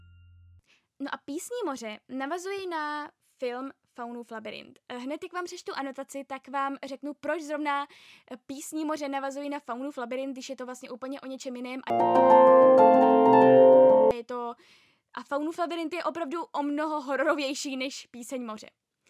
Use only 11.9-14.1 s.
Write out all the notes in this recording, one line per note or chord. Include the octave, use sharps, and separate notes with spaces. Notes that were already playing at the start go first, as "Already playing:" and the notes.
Already playing: A#2 F5
F3 G5 A#5
C4 G5 A#5
A#3 A5 C6
A#3
D#3
A3 F5 A5
C4
G5 A#5
C4
C3 A#5
A5
C3 G5 A#5
C3
D3
A3